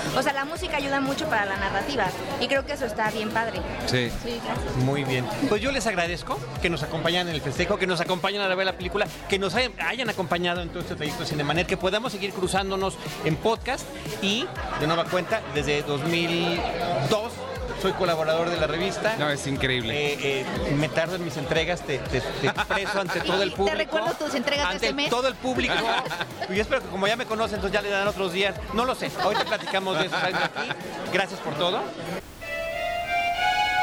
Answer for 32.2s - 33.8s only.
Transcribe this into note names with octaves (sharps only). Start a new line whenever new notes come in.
D5 E5
D#5 F5
F5 G5
F#5 G#5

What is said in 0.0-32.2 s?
O sea, la música ayuda mucho para la narrativa y creo que eso está bien padre. Sí. Sí, gracias. Muy bien. Pues yo les agradezco que nos acompañan en el festejo, que nos acompañan a ver la película, que nos hayan, hayan acompañado en todo este trayecto de Cinemanet, que podamos seguir cruzándonos en podcast y, de nueva cuenta, desde 2002 soy colaborador de la revista. No, es increíble. Eh, eh, me tardo en mis entregas, te, te- te expreso ante todo el público. Te recuerdo tus entregas de ante este mes. todo el público. Y yo espero que como ya me conocen, entonces ya le dan otros días. No lo sé. Hoy te platicamos de eso. Gracias por todo.